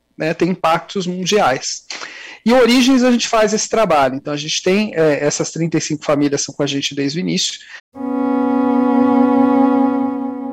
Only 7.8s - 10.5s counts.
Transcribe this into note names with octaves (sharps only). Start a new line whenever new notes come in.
B3 C#4